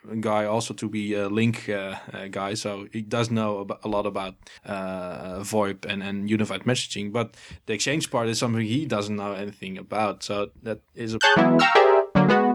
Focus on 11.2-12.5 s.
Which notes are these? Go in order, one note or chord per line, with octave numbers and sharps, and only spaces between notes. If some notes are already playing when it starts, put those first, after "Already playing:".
G#4 C#5 A5 F#6 G6
E3 F#3 G#3 B3 E4
F5 G5 A#5 C#6 E6 F6
G4 G#4 A#4 C5 D5 E5
D3 F#3 A#3
G#3 B3 F#4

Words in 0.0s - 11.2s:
guy also to be a Lync uh, uh, guy, so he does know about, a lot about uh, VoIP and, and unified messaging. But the Exchange part is something he doesn't know anything about, so that is a